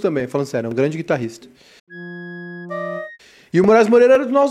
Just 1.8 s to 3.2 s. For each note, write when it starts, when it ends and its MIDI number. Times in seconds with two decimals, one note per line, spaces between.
1.90 2.97 53
1.90 2.65 92
2.70 3.02 74
2.70 3.06 75
2.70 3.14 94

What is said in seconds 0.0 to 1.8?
também, falando sério, é um grande guitarrista.